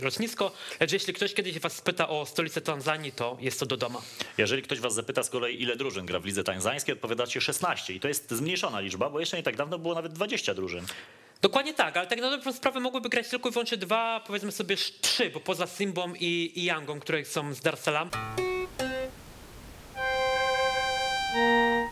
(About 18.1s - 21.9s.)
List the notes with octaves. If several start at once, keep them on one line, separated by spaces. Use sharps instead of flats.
A2
F#4
C4
C5 G5
A#3 A#5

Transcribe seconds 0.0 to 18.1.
lotnisko. Lecz jeśli ktoś kiedyś was spyta o stolicę Tanzanii, to jest to Dodoma. Jeżeli ktoś was zapyta z kolei, ile drużyn gra w lidze tańzańskiej, odpowiadacie 16 i to jest zmniejszona liczba, bo jeszcze nie tak dawno było nawet 20 drużyn. Dokładnie tak, ale tak na dobrą sprawę mogłyby grać tylko i wyłącznie dwa, powiedzmy sobie trzy, bo poza Simbą i, i Yangą, które są z Dar